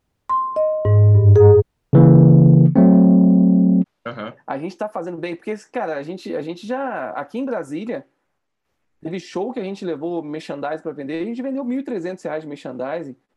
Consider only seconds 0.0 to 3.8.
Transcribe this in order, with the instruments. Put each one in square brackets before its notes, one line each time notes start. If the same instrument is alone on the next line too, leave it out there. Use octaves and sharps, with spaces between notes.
[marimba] C6
D#5
G#2
G2
G#4
[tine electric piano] C#3 E3 A#3
F#3 A3 C4